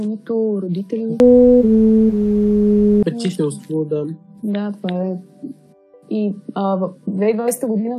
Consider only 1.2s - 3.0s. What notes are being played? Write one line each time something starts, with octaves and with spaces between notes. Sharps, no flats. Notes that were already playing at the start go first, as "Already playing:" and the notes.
Already playing: B3
A3
G#3